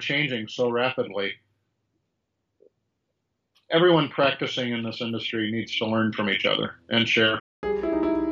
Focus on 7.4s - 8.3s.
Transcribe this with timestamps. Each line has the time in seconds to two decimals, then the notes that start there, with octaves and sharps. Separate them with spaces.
7.63 G3 G#4
7.83 E4
7.93 D#4
8.03 E4